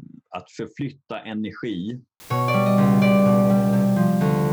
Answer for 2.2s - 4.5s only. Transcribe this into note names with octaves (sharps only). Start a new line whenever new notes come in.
B2 C#5
D5
G3
D#5
C#2
C#2 D5
B2
G3
C3
F3
D2